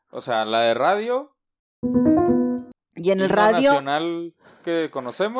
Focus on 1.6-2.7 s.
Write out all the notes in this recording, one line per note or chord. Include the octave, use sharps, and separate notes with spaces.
B3
B3
D#4
F4
B3